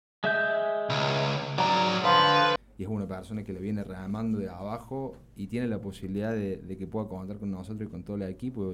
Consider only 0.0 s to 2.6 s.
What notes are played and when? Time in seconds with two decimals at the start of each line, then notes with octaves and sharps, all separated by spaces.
0.24 G#3 E5 G6
0.89 C#2
1.58 G#2 F#3 D5 A#5
2.05 D3 F3 B4 F5